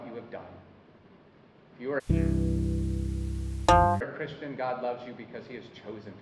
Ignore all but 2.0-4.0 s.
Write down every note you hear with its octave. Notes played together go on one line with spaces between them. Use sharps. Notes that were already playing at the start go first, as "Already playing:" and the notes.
C2 G2 E3
G#1 E2 F3
G2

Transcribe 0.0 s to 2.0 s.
you have done. If you are